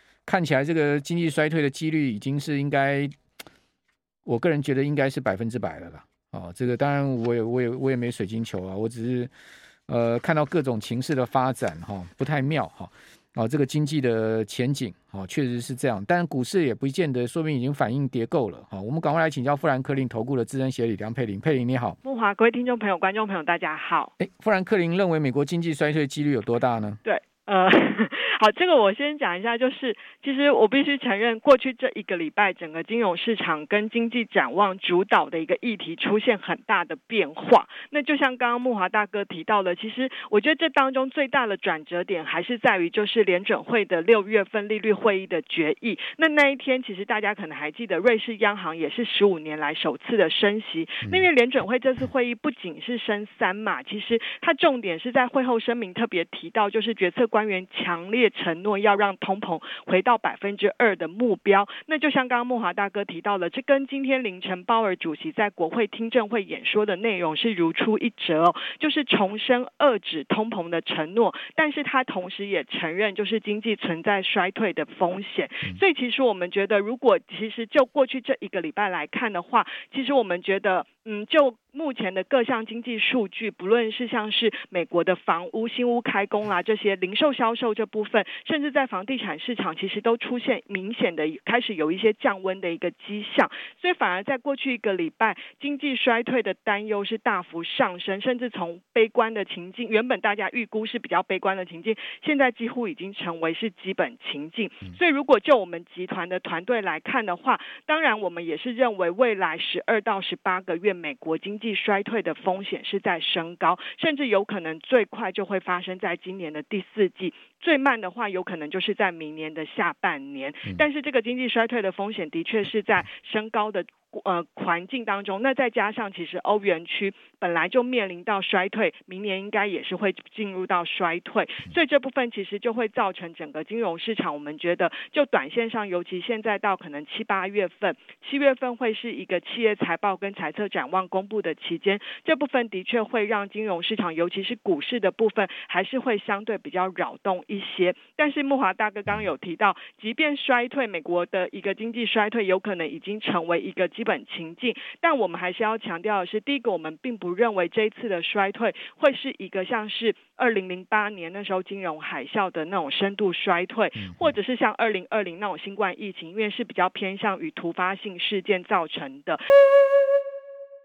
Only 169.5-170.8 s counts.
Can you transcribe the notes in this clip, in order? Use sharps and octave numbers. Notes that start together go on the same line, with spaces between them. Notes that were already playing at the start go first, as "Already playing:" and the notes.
Already playing: C#5